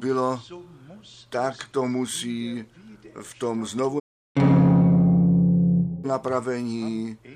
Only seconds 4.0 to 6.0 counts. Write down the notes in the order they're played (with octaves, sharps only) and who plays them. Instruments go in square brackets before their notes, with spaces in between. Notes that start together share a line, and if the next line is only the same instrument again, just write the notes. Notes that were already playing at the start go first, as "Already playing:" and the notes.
[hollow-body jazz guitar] F2 C#3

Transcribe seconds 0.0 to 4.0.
bylo, tak to musí v tom znovu